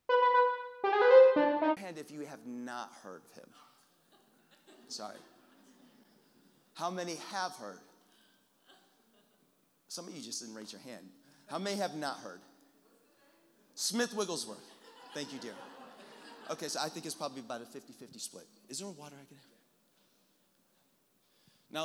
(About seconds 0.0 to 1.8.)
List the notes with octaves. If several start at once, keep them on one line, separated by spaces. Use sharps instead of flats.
B4
B4
B4
G4
G#4
B4
C5
D4
D#4